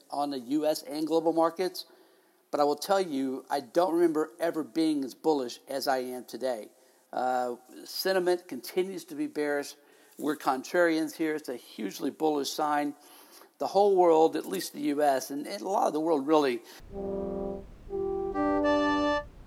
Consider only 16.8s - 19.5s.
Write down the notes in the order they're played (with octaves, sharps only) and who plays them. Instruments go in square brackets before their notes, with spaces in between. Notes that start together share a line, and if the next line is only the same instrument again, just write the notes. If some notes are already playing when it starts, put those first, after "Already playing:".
[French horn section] F2 G3
G3 F4 G4
[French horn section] G2 D4 [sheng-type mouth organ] G4
[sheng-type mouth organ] D5 A5